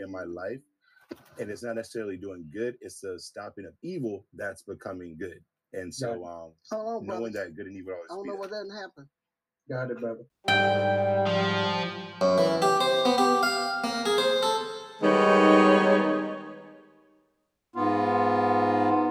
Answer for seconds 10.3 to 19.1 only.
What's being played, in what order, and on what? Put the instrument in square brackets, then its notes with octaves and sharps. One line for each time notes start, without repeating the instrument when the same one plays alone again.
[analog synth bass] G#2 [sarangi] G3 [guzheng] G5
[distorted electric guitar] F3
[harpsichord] F#2
E3
G4
C5
B3
G4
F5
A#3
G#4
C5
A4
[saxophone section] D#3 G3 G#3 B3 D#4 C#5
[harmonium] G#2 B3 F4